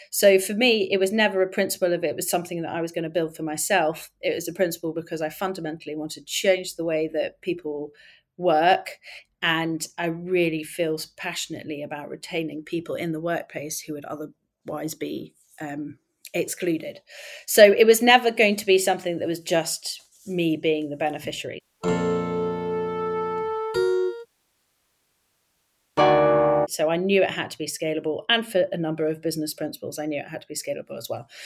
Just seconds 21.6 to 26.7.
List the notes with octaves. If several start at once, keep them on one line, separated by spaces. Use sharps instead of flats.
F2 A#2 A4
F#4 A#4
D2 D#3 F#4 D5 G#5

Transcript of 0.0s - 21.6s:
So for me it was never a principle of it was something that i was going to build for myself. It was a principle because i fundamentally wanted to change the way that people work and I really feel passionately about retaining people in the workplace who would otherwise be um, excluded. So it was never going to be something that was just me being the beneficiary.